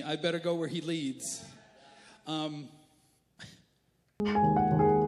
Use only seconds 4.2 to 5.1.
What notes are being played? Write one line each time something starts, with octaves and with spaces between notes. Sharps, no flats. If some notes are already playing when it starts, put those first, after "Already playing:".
Already playing: G#3
G#5
D#2
F#5
D#2
G#4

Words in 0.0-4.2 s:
I better go where he leads. Um,